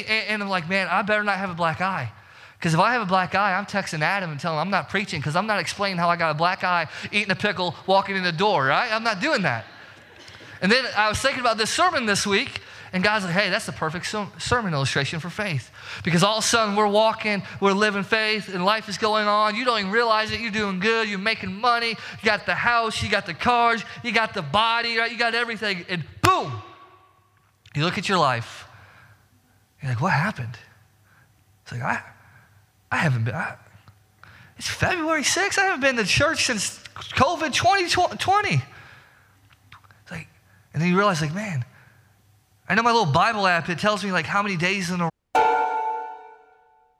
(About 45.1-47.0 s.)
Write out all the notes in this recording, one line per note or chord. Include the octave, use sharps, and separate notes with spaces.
A4 A#4 F#5